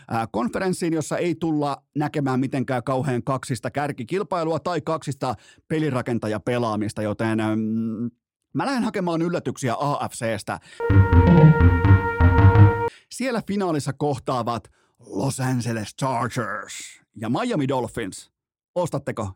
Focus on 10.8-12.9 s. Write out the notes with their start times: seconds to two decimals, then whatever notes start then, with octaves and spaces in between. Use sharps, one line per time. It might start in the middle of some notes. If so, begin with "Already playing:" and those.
Already playing: A#4
10.90 G2
11.12 F2
11.27 F3
11.37 D#3
11.60 F2
11.84 G2
12.20 F2
12.38 G2
12.55 G#2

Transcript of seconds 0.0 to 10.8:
konferenssiin, jossa ei tulla näkemään mitenkään kauhean kaksista kärkikilpailua tai kaksista pelirakentajapelaamista, joten mm, Mä lähden hakemaan yllätyksiä AFCstä.